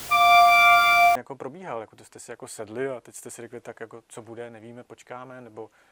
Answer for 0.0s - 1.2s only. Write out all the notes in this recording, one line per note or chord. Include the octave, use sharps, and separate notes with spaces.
F5 D6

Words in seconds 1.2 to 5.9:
jako probíhal, jako to jste si jako sedli a teď jste si řekli tak jako co bude, nevíme, počkáme, nebo